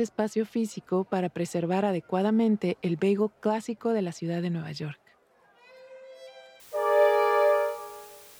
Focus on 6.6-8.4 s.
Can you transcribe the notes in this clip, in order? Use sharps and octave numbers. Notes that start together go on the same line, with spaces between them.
G#4 A#4 D5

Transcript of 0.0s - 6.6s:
espacio físico para preservar adecuadamente el bagel clásico de la ciudad de Nueva York.